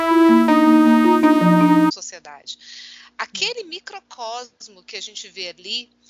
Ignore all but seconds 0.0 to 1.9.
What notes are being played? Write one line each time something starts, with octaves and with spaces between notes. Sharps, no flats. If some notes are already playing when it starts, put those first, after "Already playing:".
Already playing: E4
F4
A#3
D4 D#4
A#3
A#3
F4
D4 D#4
F3
D4